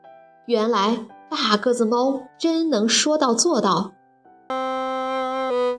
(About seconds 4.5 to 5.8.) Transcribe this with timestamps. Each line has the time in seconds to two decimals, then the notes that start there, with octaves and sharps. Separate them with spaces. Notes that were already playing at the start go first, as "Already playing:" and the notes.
Already playing: C4
5.50 B3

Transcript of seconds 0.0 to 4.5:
原来大个子猫真能说到做到。